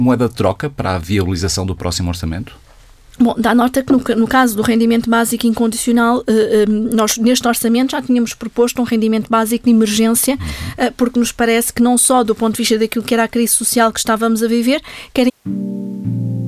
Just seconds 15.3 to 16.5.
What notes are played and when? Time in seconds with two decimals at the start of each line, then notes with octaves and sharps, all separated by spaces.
15.45 C3 G3 A#3 D4
16.04 A#2 F3 C4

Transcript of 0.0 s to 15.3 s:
moeda de troca para a viabilização do próximo orçamento? Bom, dá nota que no, no, caso do rendimento básico incondicional, uh, uh, nós neste orçamento já tínhamos proposto um rendimento básico de emergência, uh, porque nos parece que não só do ponto de vista daquilo que era a crise social que estávamos a viver, que era